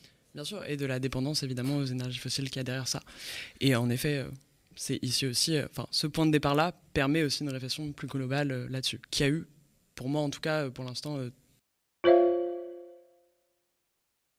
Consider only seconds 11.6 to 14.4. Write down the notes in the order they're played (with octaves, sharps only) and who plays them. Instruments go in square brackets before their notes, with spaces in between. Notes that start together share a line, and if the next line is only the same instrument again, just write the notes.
[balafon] F4 C5 C#5 E5 F5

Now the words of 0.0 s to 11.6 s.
Bien sûr, et de la dépendance évidemment aux énergies fossiles qu'il y a derrière ça. Et en effet, euh, c'est ici aussi, euh, enfin, ce point de départ-là permet aussi une réflexion plus globale euh, là-dessus, qui a eu, pour moi en tout cas, pour l'instant, euh,